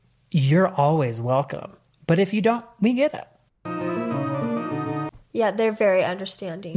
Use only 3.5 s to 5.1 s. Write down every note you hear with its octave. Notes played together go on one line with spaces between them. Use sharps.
F3 D#4
F3
E4
A#3
C#3 D#4
C#3
D4
A#3
F3 D#4
D3
D3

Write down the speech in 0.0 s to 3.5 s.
you're always welcome. But if you don't, we get it.